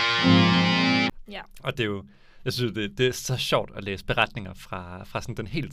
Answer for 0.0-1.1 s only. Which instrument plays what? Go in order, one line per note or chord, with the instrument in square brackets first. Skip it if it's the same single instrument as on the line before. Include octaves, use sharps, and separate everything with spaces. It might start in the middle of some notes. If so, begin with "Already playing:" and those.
Already playing: [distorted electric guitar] A#2
[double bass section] G#2 F3 G#3 C4
G#2 G#3 C4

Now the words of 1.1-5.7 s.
Ja, Og det er jo, jeg synes, det, det er så sjovt at læse beretninger fra, fra sådan den helt